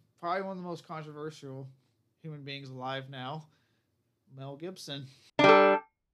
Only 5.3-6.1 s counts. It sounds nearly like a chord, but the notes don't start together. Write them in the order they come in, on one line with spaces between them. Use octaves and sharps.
D4 G3 A4